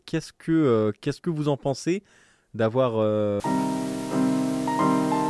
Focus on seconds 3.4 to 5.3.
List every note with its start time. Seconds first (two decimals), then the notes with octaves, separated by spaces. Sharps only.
3.44 C3 D#3 G3 C4 A#5
4.11 C3 D#3 G3 C4
4.67 A#5
4.79 C3 D#3 G3 C4 C6
5.12 A5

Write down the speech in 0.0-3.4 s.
Qu'est-ce que euh, vous en pensez d'avoir